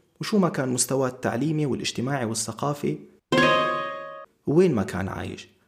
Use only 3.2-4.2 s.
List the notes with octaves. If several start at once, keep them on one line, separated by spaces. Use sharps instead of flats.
C5
C#5
D#5